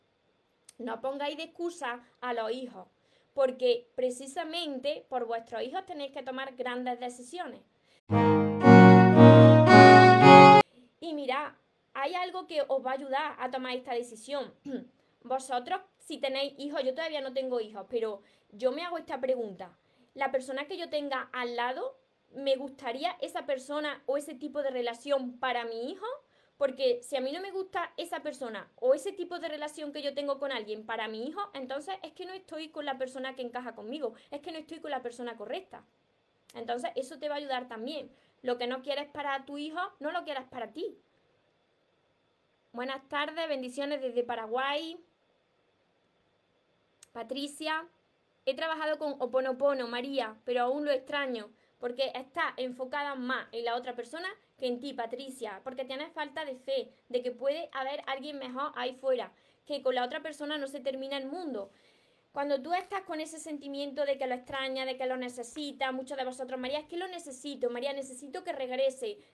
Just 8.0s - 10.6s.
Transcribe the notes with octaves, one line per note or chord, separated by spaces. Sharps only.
G#2 D#3 A#3
A#2 F#3 A#3 C#4 F#4
A#2 A#3 C#4 D#4
A#2 G#3 C#4 F#4
C#3 F#3 C#4 G#4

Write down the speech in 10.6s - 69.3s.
Y mira, hay algo que os va a ayudar a tomar esta decisión. Vosotros, si tenéis hijos, yo todavía no tengo hijos, pero yo me hago esta pregunta. La persona que yo tenga al lado, ¿me gustaría esa persona o ese tipo de relación para mi hijo? Porque si a mí no me gusta esa persona o ese tipo de relación que yo tengo con alguien para mi hijo, entonces es que no estoy con la persona que encaja conmigo, es que no estoy con la persona correcta. Entonces eso te va a ayudar también. Lo que no quieres para tu hijo, no lo quieras para ti. Buenas tardes, bendiciones desde Paraguay. Patricia, he trabajado con Oponopono, María, pero aún lo extraño, porque está enfocada más en la otra persona que en ti, Patricia, porque tienes falta de fe, de que puede haber alguien mejor ahí fuera, que con la otra persona no se termina el mundo. Cuando tú estás con ese sentimiento de que lo extraña, de que lo necesita, muchos de vosotros, María, es que lo necesito, María, necesito que regrese.